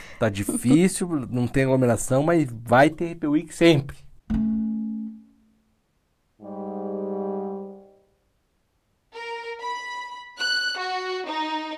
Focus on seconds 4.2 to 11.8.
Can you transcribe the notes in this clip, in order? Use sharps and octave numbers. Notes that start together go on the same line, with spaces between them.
A3 C#4
G#2 G3
A#4
B5
F#6
F#4
D#4